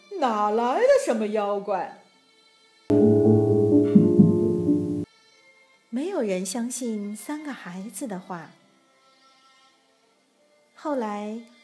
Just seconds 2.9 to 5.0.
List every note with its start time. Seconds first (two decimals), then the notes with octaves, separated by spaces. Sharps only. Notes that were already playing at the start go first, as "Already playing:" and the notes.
Already playing: A2 G#3 D4
3.01 A2
3.25 A2
3.48 G#3
3.72 D4
3.95 F3
4.19 F3
4.42 A3
4.67 D4